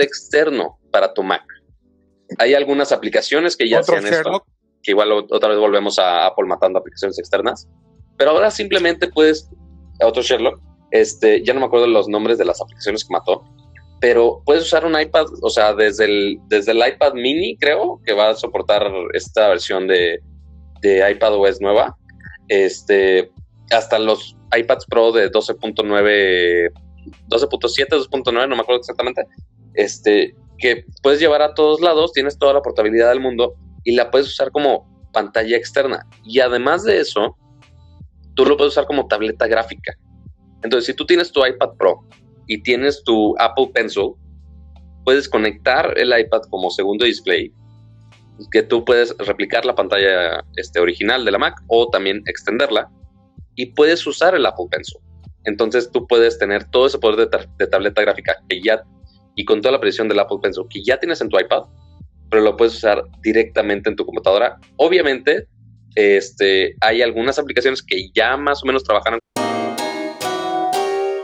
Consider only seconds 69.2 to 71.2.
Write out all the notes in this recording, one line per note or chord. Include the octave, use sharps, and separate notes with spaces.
A2 C3 A#3 D#4 G#4 D#5
D#2 E3 D#4 G#5
G#2 E3 F#3 E5 F#5
G4 A#4 C#5 D#5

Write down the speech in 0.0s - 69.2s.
externo para tu Mac. Hay algunas aplicaciones que ya hacen esto, que igual otra vez volvemos a Apple matando aplicaciones externas, pero ahora simplemente puedes, otro Sherlock, este, ya no me acuerdo los nombres de las aplicaciones que mató, pero puedes usar un iPad, o sea, desde el, desde el iPad mini, creo, que va a soportar esta versión de, de iPad OS nueva, este, hasta los iPads Pro de 12.9 12.7, 2.9, no me acuerdo exactamente, este, que puedes llevar a todos lados, tienes toda la portabilidad del mundo y la puedes usar como pantalla externa. Y además de eso, tú lo puedes usar como tableta gráfica. Entonces, si tú tienes tu iPad Pro y tienes tu Apple Pencil, puedes conectar el iPad como segundo display, que tú puedes replicar la pantalla este, original de la Mac o también extenderla y puedes usar el Apple Pencil. Entonces tú puedes tener todo ese poder de, tableta gráfica que ya, y con toda la precisión del Apple Pencil que ya tienes en tu iPad, pero lo puedes usar directamente en tu computadora. Obviamente, este, hay algunas aplicaciones que ya más o menos trabajaron